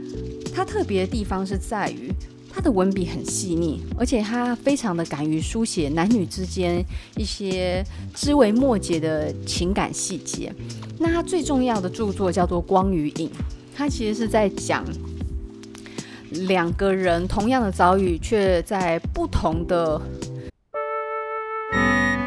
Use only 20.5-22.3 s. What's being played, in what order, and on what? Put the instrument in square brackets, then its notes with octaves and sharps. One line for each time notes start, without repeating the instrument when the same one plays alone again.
[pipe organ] A4 [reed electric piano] D5
[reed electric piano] C2 A2 G3 [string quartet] B3 C#4 [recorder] A#6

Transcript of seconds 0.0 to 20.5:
他特别的地方是在于。他的文笔很细腻，而且他非常的敢于书写男女之间一些枝微末节的情感细节。那他最重要的著作叫做《光与影》，他其实是在讲两个人同样的遭遇，却在不同的